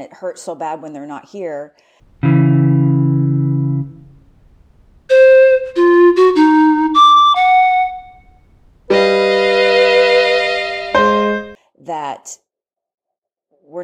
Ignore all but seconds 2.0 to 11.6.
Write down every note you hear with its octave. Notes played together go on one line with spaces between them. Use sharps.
C#3 E3
C5
F4
F#4
D#4
D6
F#5
G3 B4 D#5 F5
G#3 C5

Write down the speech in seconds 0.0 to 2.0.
it hurts so bad when they're not here